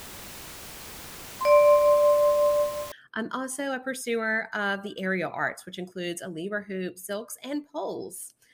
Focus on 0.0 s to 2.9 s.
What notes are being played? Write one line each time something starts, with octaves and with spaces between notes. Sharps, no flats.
D5 C6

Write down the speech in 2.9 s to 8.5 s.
I'm also a pursuer of the aerial arts, which includes a lyra hoop, silks, and poles.